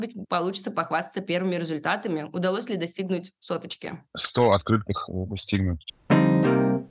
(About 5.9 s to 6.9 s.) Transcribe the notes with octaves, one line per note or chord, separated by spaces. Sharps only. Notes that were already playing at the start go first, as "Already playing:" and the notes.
F2 D3 G3 C4 D#4
C2 C3 G3 A#3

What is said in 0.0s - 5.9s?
быть, получится похвастаться первыми результатами. Удалось ли достигнуть соточки? Сто открытых достигнуть